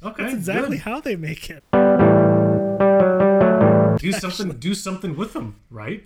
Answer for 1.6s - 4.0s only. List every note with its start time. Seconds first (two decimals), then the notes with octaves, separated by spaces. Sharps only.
1.73 G3 B3
1.99 A2 E3 G3
2.80 G3
3.00 F#3
3.20 G3
3.41 F#3 A3
3.61 A2 E3 G3